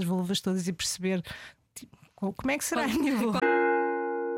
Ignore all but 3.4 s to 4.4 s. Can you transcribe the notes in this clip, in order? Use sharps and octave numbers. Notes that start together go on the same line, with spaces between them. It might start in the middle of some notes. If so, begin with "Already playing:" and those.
C#4 F4 A#4 G#5 F#6 C7